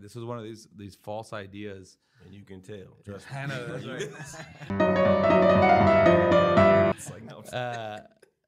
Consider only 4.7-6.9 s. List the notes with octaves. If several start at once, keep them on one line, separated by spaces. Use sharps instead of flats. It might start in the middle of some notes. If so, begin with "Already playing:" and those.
Already playing: G2
F#3 D#5
C#5
G2 D5
E5
F#3 D#5
D5
D#5
G2
F#5
F5
G2
E5
F3 D#5
F3 D5
G2 E5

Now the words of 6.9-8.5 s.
It's like no uh,